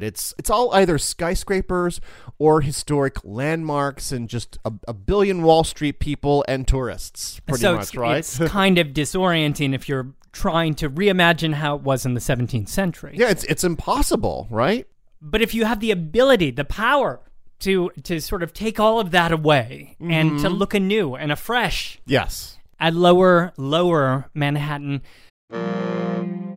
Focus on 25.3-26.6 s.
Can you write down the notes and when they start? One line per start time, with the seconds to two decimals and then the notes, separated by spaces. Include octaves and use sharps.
25.53 A#2 F3 G3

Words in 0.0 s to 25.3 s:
It's it's all either skyscrapers or historic landmarks and just a, a billion Wall Street people and tourists, pretty so much, it's, right? it's kind of disorienting if you're trying to reimagine how it was in the 17th century. yeah, it's it's impossible, right? But if you have the ability, the power to to sort of take all of that away and to mm-hmm. look anew and afresh Yes. at lower lower Manhattan,